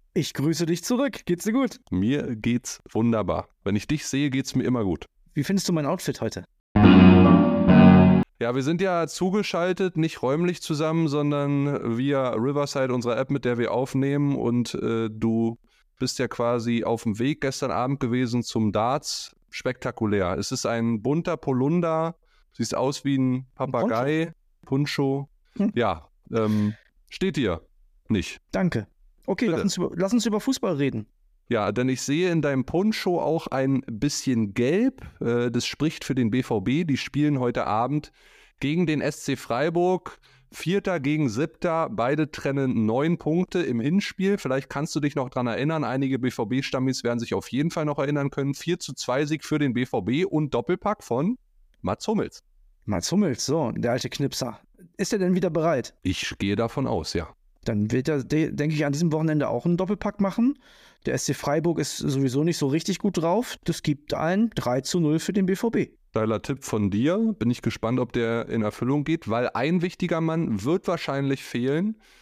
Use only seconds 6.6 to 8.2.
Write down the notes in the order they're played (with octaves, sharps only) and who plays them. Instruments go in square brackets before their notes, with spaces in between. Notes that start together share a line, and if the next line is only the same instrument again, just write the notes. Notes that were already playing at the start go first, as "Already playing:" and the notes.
[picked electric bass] G#2
[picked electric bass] F#2 [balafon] B3 D4 F4
[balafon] F3 G#3 B3 D4
[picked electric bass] F#2 [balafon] D3 F#3 A#3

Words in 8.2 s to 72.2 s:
Ja, wir sind ja zugeschaltet, nicht räumlich zusammen, sondern via Riverside, unserer App, mit der wir aufnehmen. Und äh, du bist ja quasi auf dem Weg gestern Abend gewesen zum Darts. Spektakulär. Es ist ein bunter Polunder, siehst aus wie ein Papagei, Puncho. Hm. Ja, ähm, steht dir nicht. Danke. Okay, lass uns, über, lass uns über Fußball reden. Ja, denn ich sehe in deinem Poncho auch ein bisschen gelb. Äh, das spricht für den BVB. Die spielen heute Abend gegen den SC Freiburg. Vierter gegen Siebter, beide trennen neun Punkte im Hinspiel. Vielleicht kannst du dich noch dran erinnern. Einige BVB-Stammis werden sich auf jeden Fall noch erinnern können. 4 zu 2 Sieg für den BVB und Doppelpack von Mats Hummels. Mats Hummels, so, der alte Knipser. Ist er denn wieder bereit? Ich gehe davon aus, ja. Dann wird er, denke ich, an diesem Wochenende auch einen Doppelpack machen. Der SC Freiburg ist sowieso nicht so richtig gut drauf. Das gibt ein 3 zu 0 für den BVB. Steiler Tipp von dir. Bin ich gespannt, ob der in Erfüllung geht, weil ein wichtiger Mann wird wahrscheinlich fehlen.